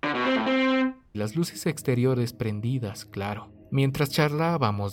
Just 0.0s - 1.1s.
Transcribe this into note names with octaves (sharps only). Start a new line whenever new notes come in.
D3
B2
C4
A2
C4